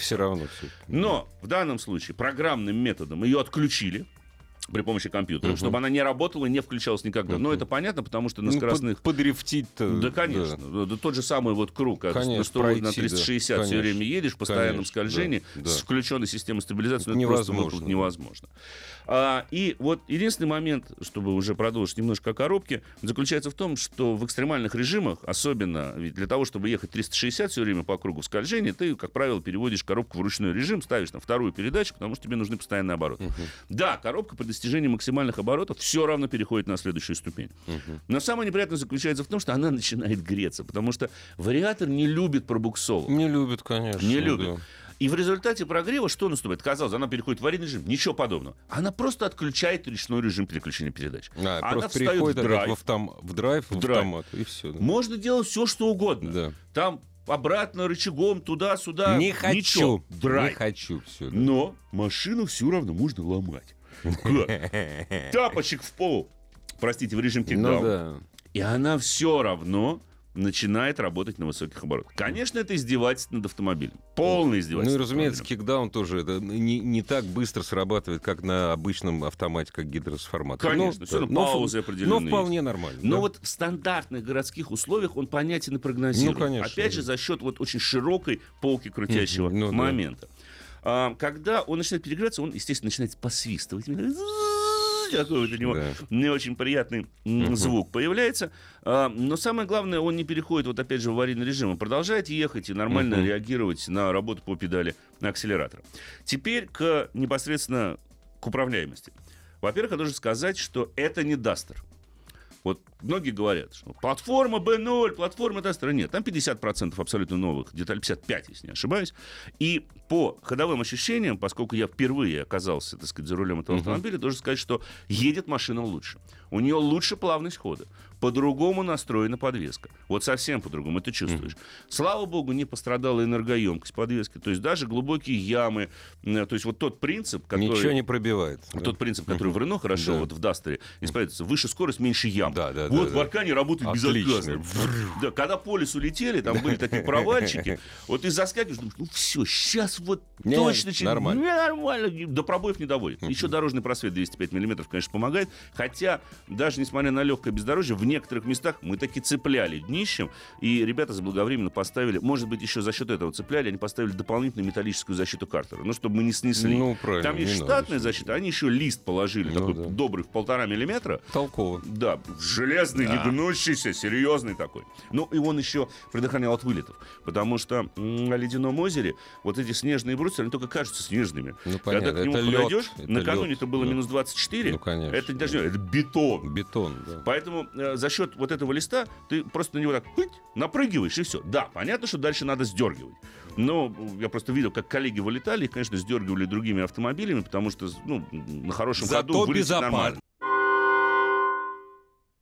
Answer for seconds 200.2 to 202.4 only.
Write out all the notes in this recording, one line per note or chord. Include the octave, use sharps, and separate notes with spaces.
C3 D#4 G4 B4 C6